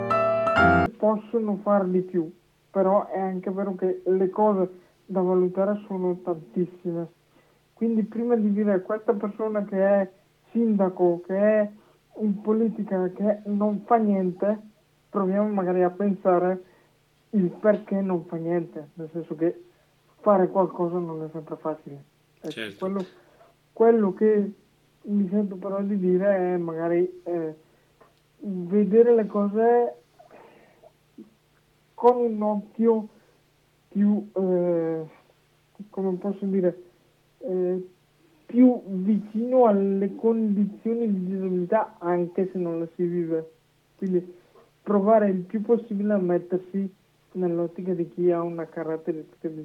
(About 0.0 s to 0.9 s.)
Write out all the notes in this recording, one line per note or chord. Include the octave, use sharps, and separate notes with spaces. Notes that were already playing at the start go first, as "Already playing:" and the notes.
Already playing: A#2 G3 D5
E5 E6
E6
F2 E3 G3 F5 F6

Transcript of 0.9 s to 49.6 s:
possono far di più, però è anche vero che le cose da valutare sono tantissime. Quindi prima di dire questa persona che è sindaco, che è in politica, che non fa niente, proviamo magari a pensare il perché non fa niente, nel senso che fare qualcosa non è sempre facile. Ecco, certo. quello, quello, che mi sento però di dire è magari eh, vedere le cose con un occhio più, eh, come posso dire, eh, più vicino alle condizioni di disabilità anche se non la si vive. Quindi provare il più possibile a mettersi nell'ottica di chi ha una caratteristica di